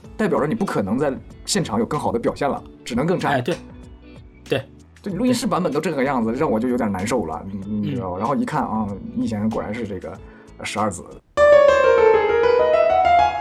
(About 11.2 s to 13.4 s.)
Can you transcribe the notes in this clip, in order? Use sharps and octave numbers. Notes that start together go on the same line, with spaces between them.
D5
C#5
C5
A#4
A4
G#4
A#4
B4
D#5
E5
F#5
F5
G#5